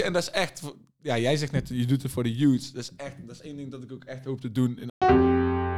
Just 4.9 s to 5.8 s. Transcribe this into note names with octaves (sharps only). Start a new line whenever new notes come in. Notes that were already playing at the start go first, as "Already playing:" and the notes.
F#4
F2 G4